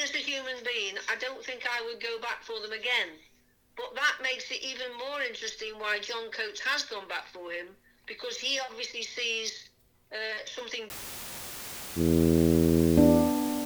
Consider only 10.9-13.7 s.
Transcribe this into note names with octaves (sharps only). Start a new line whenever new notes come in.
E2
B3 D4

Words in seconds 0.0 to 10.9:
as a human being, I don't think I would go back for them again. But that makes it even more interesting why John Coates has gone back for him because he obviously sees uh, something